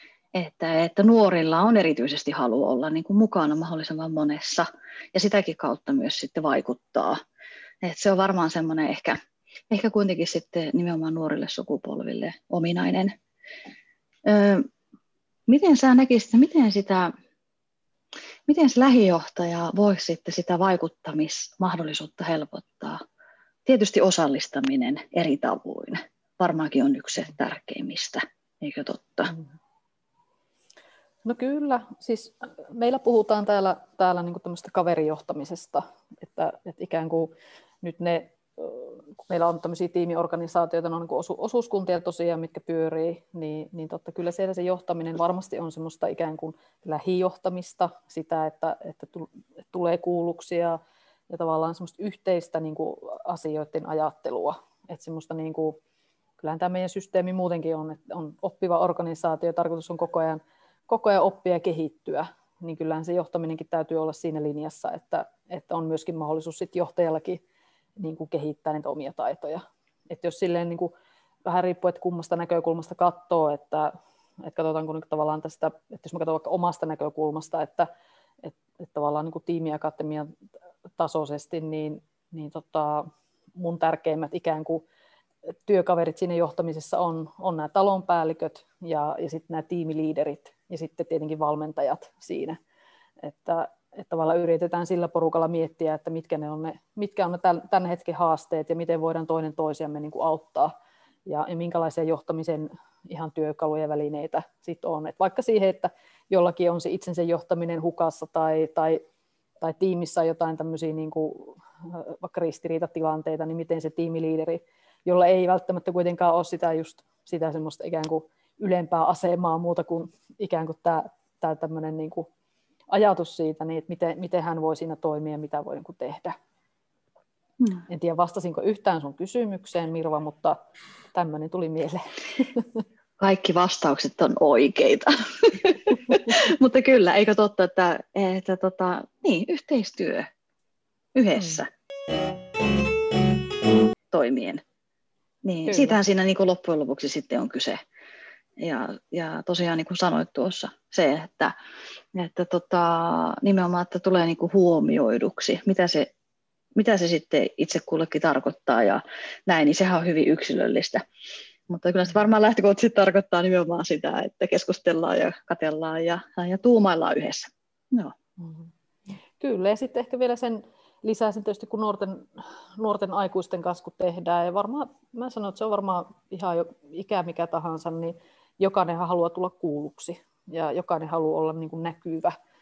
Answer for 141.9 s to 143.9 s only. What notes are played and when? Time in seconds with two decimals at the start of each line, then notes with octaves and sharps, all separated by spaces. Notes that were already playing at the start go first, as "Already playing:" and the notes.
Already playing: C#5
142.08 D#2 D#3 F#3
142.54 A4
142.60 C#2 C#3 F#3 C5
142.77 C5
142.85 A4
143.11 C#2 C#3 F#3 F#4
143.51 G#4
143.62 A1 A2 G#3 F#4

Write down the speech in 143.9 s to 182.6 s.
toimien. Niin, siitähän siinä niin loppujen lopuksi sitten on kyse. Ja, ja tosiaan niin kuin sanoit tuossa, se, että, että tota, nimenomaan, että tulee niin kuin huomioiduksi, mitä se, mitä se sitten itse kullekin tarkoittaa ja näin, niin sehän on hyvin yksilöllistä. Mutta kyllä se varmaan lähtökohtaisesti tarkoittaa nimenomaan sitä, että keskustellaan ja katellaan ja, ja tuumaillaan yhdessä. Joo. Mm-hmm. Kyllä, ja sitten ehkä vielä sen lisäisin tietysti, kun nuorten, nuorten aikuisten kanssa kun tehdään, ja varmaan, mä sanon, että se on varmaan ihan jo ikä mikä tahansa, niin jokainen haluaa tulla kuulluksi, ja jokainen haluaa olla niin kuin näkyvä,